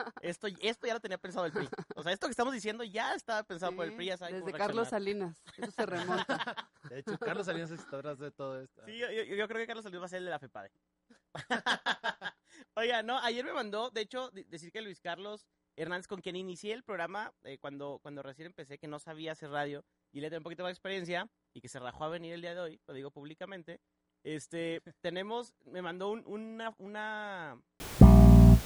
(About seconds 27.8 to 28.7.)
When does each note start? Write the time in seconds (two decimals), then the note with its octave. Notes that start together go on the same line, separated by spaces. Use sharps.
28.01 A#1 G3